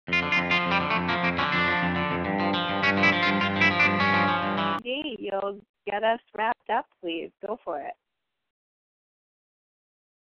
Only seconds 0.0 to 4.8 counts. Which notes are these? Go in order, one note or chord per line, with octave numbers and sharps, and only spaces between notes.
F2 F4
D3
F4
F2
F3 F4
F2
G3
D3
A3
F2
F3 A#3
F2 A#3
D3 C#4
F2 D4
F3
F2
D3
F2
G2
F3
F3
G2
G2 C#4
F3
E4
F3
F4
G2
G2 F4
F3
E4
F3
D4
G2
G2 C#4
F3
F3
G2
E3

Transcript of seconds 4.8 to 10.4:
D, you'll get us wrapped up, please. Go for it.